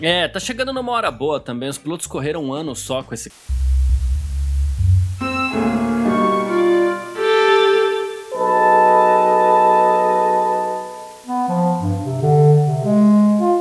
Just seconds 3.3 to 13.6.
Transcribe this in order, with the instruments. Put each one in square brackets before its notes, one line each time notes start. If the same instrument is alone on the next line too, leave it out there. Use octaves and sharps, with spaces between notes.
[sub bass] C2
C2
C#2
F#2
[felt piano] C4 [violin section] E6
[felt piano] D2 A2 [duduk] A#3 [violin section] G#4
[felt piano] B2 G3 D#4 [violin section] C#6
[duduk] F4 [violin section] D5
[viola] G4 A4
[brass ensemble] B1 G#4 A4 B4 D#5 A5
[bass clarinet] B3
F3
G2
C3
D3
C3
G#3
F4